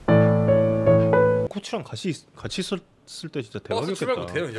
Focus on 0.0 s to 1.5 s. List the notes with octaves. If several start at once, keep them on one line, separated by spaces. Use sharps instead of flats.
A2 E3 D5
C#5
A2 E3 C#5
B4